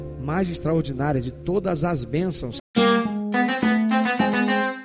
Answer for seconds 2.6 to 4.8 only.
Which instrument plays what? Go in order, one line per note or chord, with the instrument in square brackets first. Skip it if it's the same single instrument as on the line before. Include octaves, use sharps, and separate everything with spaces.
[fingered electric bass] G3 [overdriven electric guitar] A#3
[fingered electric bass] G#3
[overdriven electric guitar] B3
C4
[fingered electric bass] A3 [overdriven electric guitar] B3
[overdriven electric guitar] C4
B3
[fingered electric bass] G#3 [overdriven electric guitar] C4
[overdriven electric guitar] B3
C4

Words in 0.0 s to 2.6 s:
mais extraordinária de todas as bênçãos